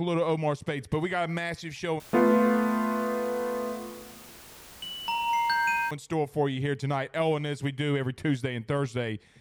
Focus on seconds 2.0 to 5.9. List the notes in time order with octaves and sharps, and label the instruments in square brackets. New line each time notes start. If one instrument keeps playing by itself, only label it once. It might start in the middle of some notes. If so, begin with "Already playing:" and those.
[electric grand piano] A3 B3 F4
[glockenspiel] F#7
A#5
C7
G6
D#7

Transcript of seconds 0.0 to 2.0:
a little Omar Speights. But we got a massive show